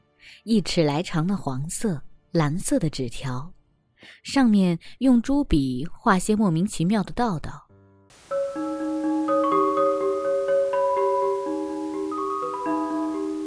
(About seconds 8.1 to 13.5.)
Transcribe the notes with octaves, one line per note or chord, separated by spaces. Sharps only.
C#5 E6
D#4
D#4
D#4
C#5 D#6
C#6
G4 D#6
C#5 D#6
G4
C#5
C#5
C#5 B5
G4 B5
G4
D#4
D#4
G4
D#6
G4 C#6
D#6
B4 D#6
B5
D#4 E5
D#4
G4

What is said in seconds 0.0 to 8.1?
一尺来长的黄色、蓝色的纸条。上面用朱笔画些莫名其妙的道道，